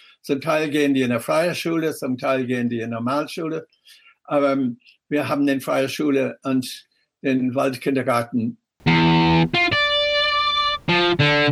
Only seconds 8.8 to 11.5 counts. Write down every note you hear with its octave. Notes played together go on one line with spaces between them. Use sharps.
E2
F4
D5
F3
D3